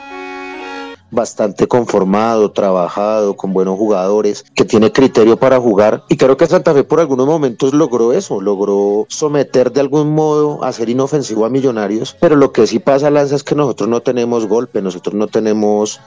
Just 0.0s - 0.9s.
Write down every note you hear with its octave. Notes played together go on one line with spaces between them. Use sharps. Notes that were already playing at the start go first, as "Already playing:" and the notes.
Already playing: C#4
F#4
D#4
C#4 A#4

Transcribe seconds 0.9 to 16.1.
bastante conformado, trabajado, con buenos jugadores, que tiene criterio para jugar. Y creo que Santa Fe por algunos momentos logró eso, logró someter de algún modo a ser inofensivo a Millonarios. Pero lo que sí pasa, Lanza, es que nosotros no tenemos golpe, nosotros no tenemos,